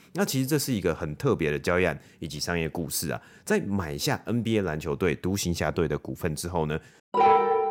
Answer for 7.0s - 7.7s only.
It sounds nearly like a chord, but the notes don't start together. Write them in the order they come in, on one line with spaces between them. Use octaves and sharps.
B5 A#4 G5 A4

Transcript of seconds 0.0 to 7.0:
那其实这是一个很特别的交易案以及商业故事啊。在买下 NBA 篮球队独行侠队的股份之后呢，